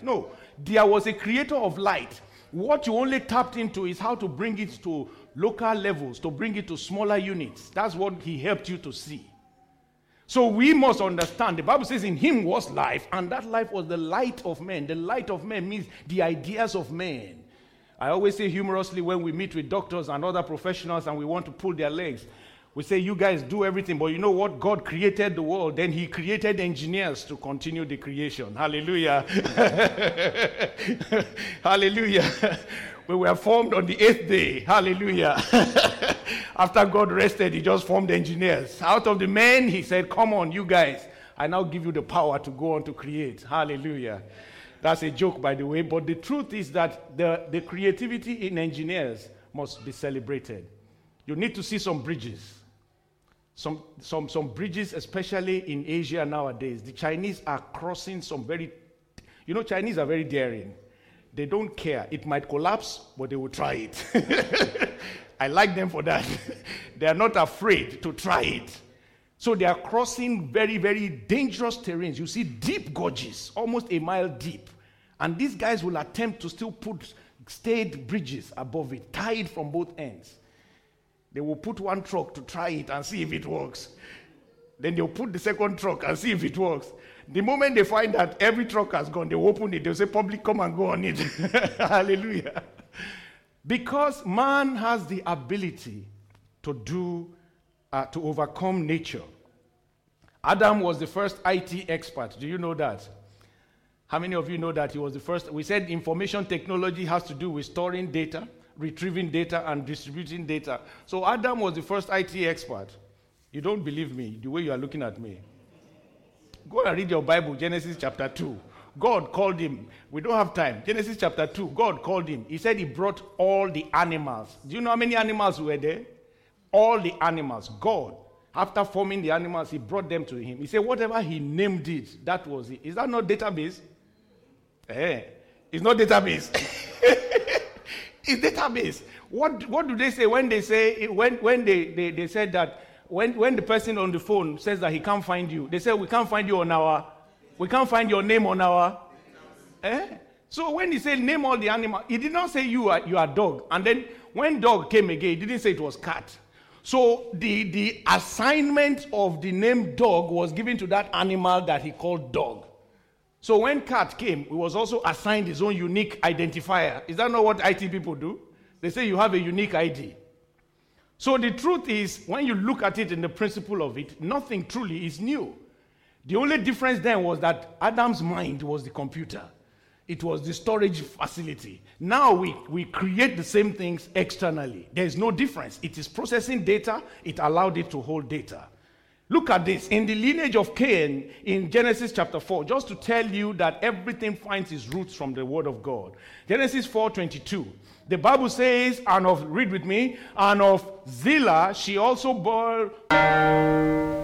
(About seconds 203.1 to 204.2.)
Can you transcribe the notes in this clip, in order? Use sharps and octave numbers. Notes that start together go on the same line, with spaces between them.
D#3 A#4 D5